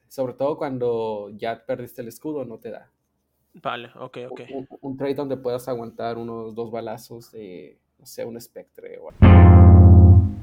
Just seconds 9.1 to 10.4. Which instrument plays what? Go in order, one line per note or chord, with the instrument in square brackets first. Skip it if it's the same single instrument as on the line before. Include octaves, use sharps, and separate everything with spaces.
[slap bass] F2 G#2